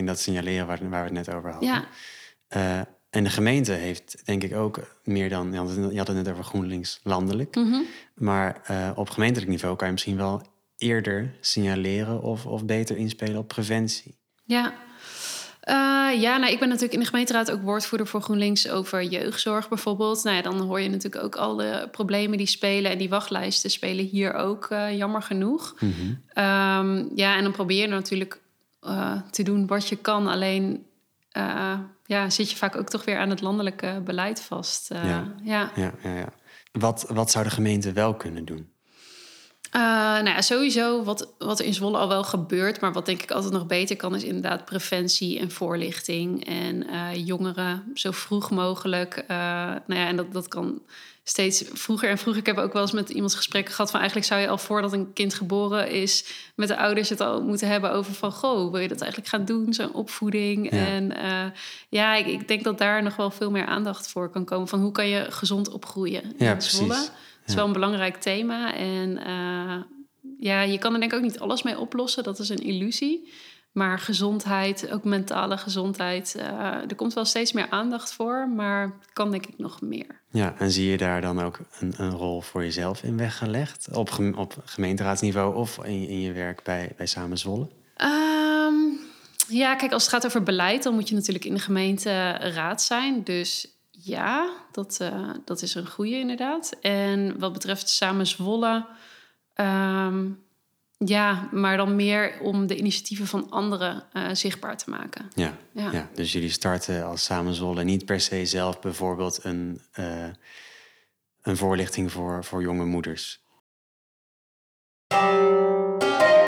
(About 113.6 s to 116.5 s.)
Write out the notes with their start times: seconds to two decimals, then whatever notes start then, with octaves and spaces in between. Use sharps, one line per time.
115.11 F#3 G3 D5
116.01 C#4 G4
116.20 F3 D#4 F4 D#5